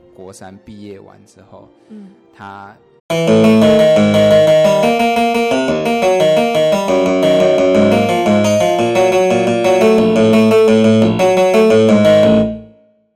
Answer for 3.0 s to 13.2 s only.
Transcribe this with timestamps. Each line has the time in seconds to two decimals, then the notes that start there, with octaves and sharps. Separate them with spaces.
3.10 E3
3.28 A2
3.44 A3
3.62 D#3
3.79 D#3
3.96 G#2
4.14 D#3
4.31 D#3
4.47 D#3
4.65 G3
4.83 A#3
5.00 A#3
5.16 A#3
5.35 A#3
5.51 C3
5.68 D#2
5.86 A#3
6.02 F#3
6.20 D#3
6.37 A#3
6.55 D#3
6.72 G3
6.88 F#2
7.06 F#2
7.23 D#3
7.40 F#2
7.58 F#2
7.75 G#2
7.92 A#3
8.09 F3
8.26 G#2
8.44 D#4
8.61 F3
8.79 A#2
8.95 F#3
9.12 F#3
9.31 A#2
9.47 A#2
9.65 F#3
9.81 A3
9.98 A#1
10.16 A2
10.33 A3
10.51 A3
10.68 A2
10.84 A2
11.02 A#1
11.19 F#3
11.37 F#3
11.54 A3
11.70 A2
11.89 G#2
12.05 D#3
12.23 A1